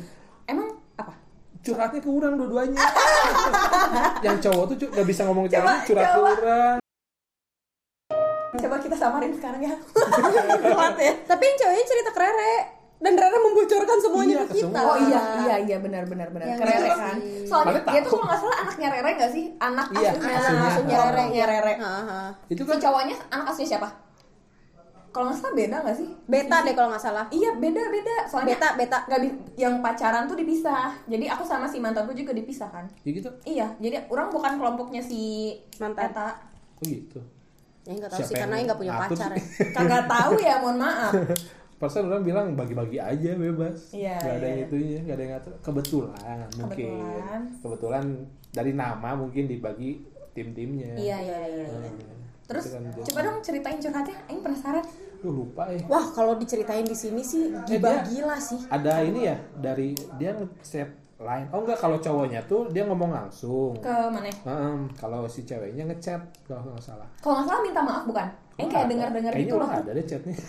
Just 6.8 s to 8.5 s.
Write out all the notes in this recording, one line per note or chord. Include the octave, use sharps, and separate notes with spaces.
D#5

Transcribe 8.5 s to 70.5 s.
coba kita samarin sekarang ya. Kuat ya. Tapi yang ceweknya cerita ke Rere dan Rere membocorkan semuanya Iya, ke kita. semua. Oh iya iya iya benar benar benar. Yang Rere itu kan. Soalnya Mana dia tuh kalau nggak salah anaknya Rere nggak sih? Anak Iya, asuhnya, asuhnya. asuhnya Rere. Oh. Ya Rere. Haha. Itu Si kan cowoknya anak asuhnya siapa? Kalau nggak salah beda nggak sih? Beta deh kalau nggak salah. Iya beda beda. Soalnya Beta, beta. nggak yang pacaran tuh dipisah. Jadi aku sama si mantanku juga dipisah kan. ya gitu. Iya, jadi orang bukan kelompoknya si Mantan. Eta. Oh gitu. Ya nggak tahu Siapa sih karena nggak punya pacar ya. Kagak tahu ya, mohon maaf. Persen orang bilang bagi-bagi aja bebas. Iya, Gak ada iya. yang itunya, gak ada yang ngatur. Kebetulan mungkin. Kebetulan. Kebetulan dari nama mungkin dibagi tim-timnya. Iya iya iya. iya. Hmm. Terus Gitu kan coba dong ceritain curhatnya, Aing penasaran. Duh, lupa ya. Wah, kalau diceritain di sini sih Eh, gila dia- gila sih. Ada ini ya dari dia nge-set line. Oh enggak kalau cowoknya tuh dia ngomong langsung. Ke mana? Heeh, kalau si ceweknya ngechat kalau nggak salah. Kalau nggak salah minta maaf bukan? Aing kayak Ada. dengar-dengar Kayaknya gitu loh. ada deh chatnya.